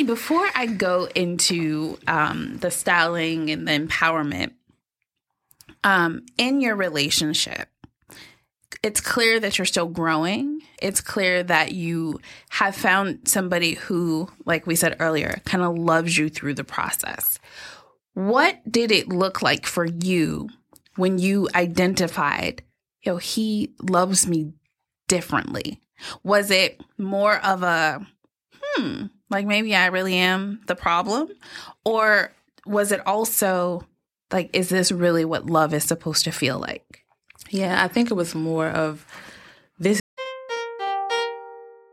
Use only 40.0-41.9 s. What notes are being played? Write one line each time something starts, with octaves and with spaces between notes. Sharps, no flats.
C5
A#4
G4
A#4